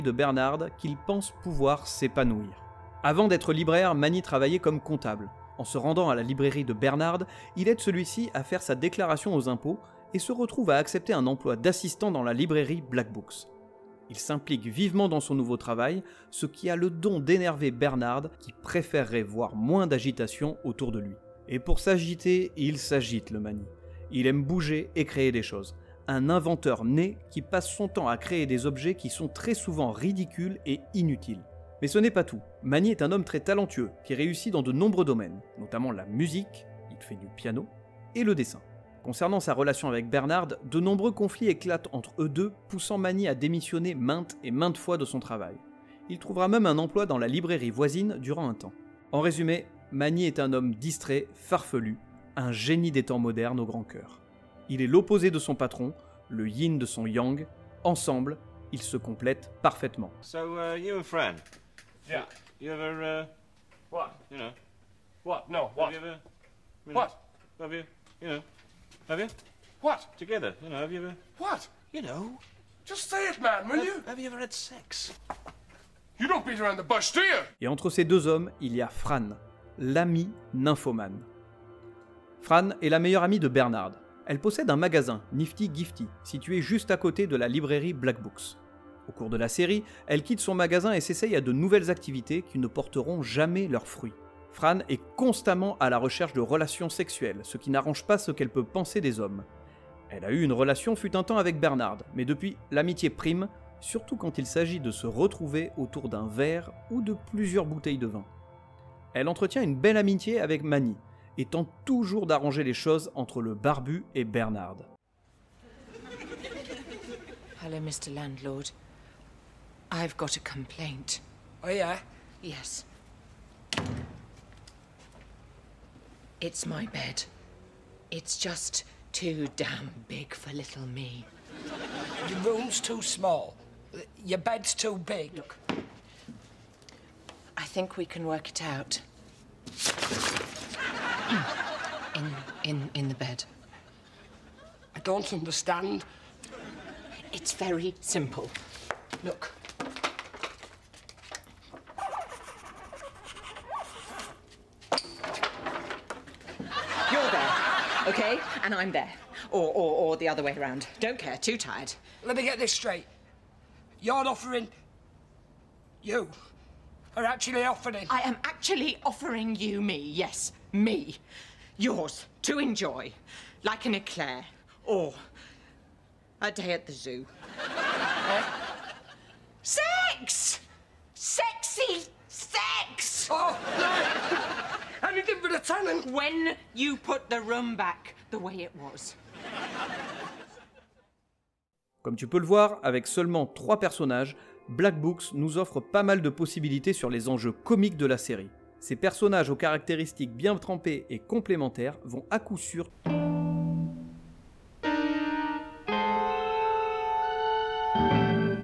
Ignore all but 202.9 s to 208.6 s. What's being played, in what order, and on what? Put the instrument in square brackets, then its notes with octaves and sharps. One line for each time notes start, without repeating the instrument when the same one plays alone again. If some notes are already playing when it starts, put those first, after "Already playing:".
[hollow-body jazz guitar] E2 D4
[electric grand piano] D4 D#4 A#4
[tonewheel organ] G#3 [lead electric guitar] G#4 C5 [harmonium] A4 F#5
[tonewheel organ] E6
F#6
[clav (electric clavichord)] D#2 A3 [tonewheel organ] G3 G6
[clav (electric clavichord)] A#1 C#4 [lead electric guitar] E3 A3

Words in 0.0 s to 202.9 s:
de Bernard qu'il pense pouvoir s'épanouir. Avant d'être libraire, Manny travaillait comme comptable. En se rendant à la librairie de Bernard, il aide celui-ci à faire sa déclaration aux impôts et se retrouve à accepter un emploi d'assistant dans la librairie Black Books. Il s'implique vivement dans son nouveau travail, ce qui a le don d'énerver Bernard qui préférerait voir moins d'agitation autour de lui. Et pour s'agiter, il s'agite le Manny. Il aime bouger et créer des choses. Un inventeur né qui passe son temps à créer des objets qui sont très souvent ridicules et inutiles. Mais ce n'est pas tout. Manny est un homme très talentueux qui réussit dans de nombreux domaines, notamment la musique, il fait du piano, et le dessin. Concernant sa relation avec Bernard, de nombreux conflits éclatent entre eux deux, poussant Manny à démissionner maintes et maintes fois de son travail. Il trouvera même un emploi dans la librairie voisine durant un temps. En résumé, Manny est un homme distrait, farfelu, un génie des temps modernes au grand cœur. Il est l'opposé de son patron, le yin de son yang. Ensemble, ils se complètent parfaitement. So, uh, you and Fran? Yeah. You ever, uh, What? you know, What? No, what? have you ever, you know, What? Have you, you know, have you? What? Together, you know, have you ever, What? you know, Just say it, man, will you? have you ever had sex? You don't beat around the bush, do you? Et entre ces deux hommes, il y a Fran, l'ami nymphomane. Fran est la meilleure amie de Bernard. Elle possède un magasin, Nifty Gifty, situé juste à côté de la librairie Black Books. Au cours de la série, elle quitte son magasin et s'essaye à de nouvelles activités qui ne porteront jamais leurs fruits. Fran est constamment à la recherche de relations sexuelles, ce qui n'arrange pas ce qu'elle peut penser des hommes. Elle a eu une relation fut un temps avec Bernard, mais depuis, l'amitié prime, surtout quand il s'agit de se retrouver autour d'un verre ou de plusieurs bouteilles de vin. Elle entretient une belle amitié avec Manny, et tente toujours d'arranger les choses entre le barbu et Bernard. Hello, Mr. Landlord. I've got a complaint. Oh, yeah? Yes. It's my bed. It's just too damn big for little me. Your room's too small. Your bed's too big. Look. I think we can work it out. In in in the bed. I don't understand. It's very simple. Look. You're there, okay? And I'm there. Or, or, or the other way around. Don't care, too tired. Let me get this straight. You're offering. You are actually offering. I am actually offering you me, yes, me. Yours, to enjoy. Like an eclair. Or a day at the zoo. Sex! Sexy sex! Oh, no! Anything tenant. When you put the room back the way it was. Comme tu peux le voir, avec seulement 3 personnages, Black Books nous offre pas mal de possibilités sur les enjeux comiques de la série. Ces personnages aux caractéristiques bien trempées et complémentaires vont à coup sûr